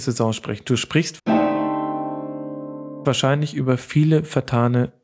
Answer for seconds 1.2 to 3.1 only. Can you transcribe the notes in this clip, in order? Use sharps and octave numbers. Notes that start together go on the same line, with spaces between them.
D3 A3 C4 D#4 G4 E5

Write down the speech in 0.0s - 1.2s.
Saison sprechen. Du sprichst